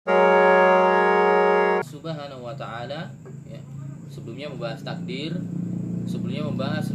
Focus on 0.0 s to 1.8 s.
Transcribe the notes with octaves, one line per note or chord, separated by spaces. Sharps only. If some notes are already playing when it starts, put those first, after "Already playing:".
F#3 G#3 G#4 A#4 C#5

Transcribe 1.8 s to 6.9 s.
Subhanahu wa taala ya, sebelumnya membahas takdir, sebelumnya membahas